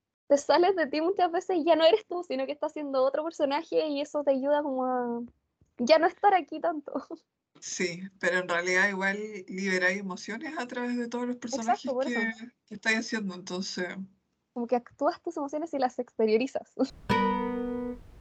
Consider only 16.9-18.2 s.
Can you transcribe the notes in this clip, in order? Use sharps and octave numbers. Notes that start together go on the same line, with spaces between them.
B3 A#4